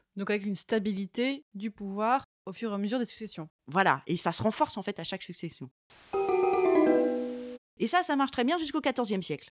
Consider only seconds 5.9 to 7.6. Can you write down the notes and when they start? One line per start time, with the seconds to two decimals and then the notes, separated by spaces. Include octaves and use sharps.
6.13 G4 G5
6.29 F#4 F#5
6.43 G4 G5
6.53 F#4 F#5
6.65 E4 E5
6.75 D#4 D#5
6.86 B3 B4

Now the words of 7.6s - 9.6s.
Et ça, ça marche très bien jusqu'au XIVe siècle.